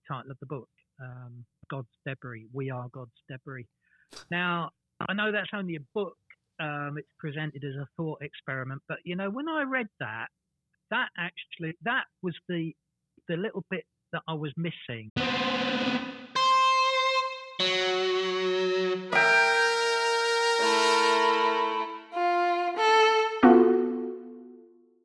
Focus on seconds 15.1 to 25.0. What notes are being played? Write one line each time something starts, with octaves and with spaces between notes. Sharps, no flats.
B3 C4
C5
F#3
A#4 E5 G5
A3 E4
F4
A4
B3 F4 F#4 A4